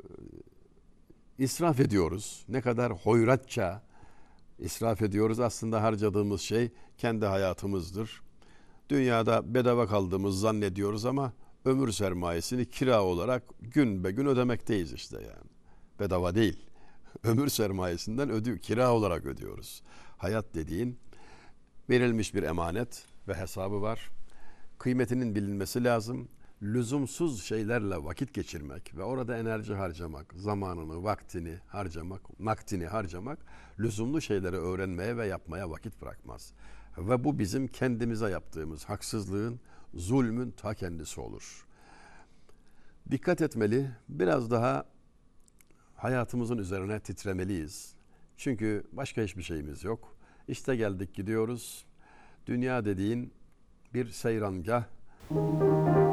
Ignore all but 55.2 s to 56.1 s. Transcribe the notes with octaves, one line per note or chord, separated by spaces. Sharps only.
D#3
G#4
D#3
G4
D#3
D#3 F4
G4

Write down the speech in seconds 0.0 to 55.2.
israf ediyoruz. Ne kadar hoyratça israf ediyoruz. Aslında harcadığımız şey kendi hayatımızdır. Dünyada bedava kaldığımız zannediyoruz ama ömür sermayesini kira olarak gün be gün ödemekteyiz işte yani. Bedava değil. Ömür sermayesinden ödü kira olarak ödüyoruz. Hayat dediğin verilmiş bir emanet ve hesabı var. Kıymetinin bilinmesi lazım. Lüzumsuz şeylerle vakit geçirmek ve orada enerji harcamak, zamanını, vaktini harcamak, naktini harcamak lüzumlu şeyleri öğrenmeye ve yapmaya vakit bırakmaz. Ve bu bizim kendimize yaptığımız haksızlığın, zulmün ta kendisi olur. Dikkat etmeli, biraz daha hayatımızın üzerine titremeliyiz. Çünkü başka hiçbir şeyimiz yok. İşte geldik gidiyoruz. Dünya dediğin bir seyrangah.